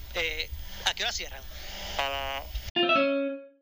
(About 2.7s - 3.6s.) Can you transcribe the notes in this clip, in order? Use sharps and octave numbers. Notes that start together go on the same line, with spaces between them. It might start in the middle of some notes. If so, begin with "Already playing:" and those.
F4
C4
E5
C#4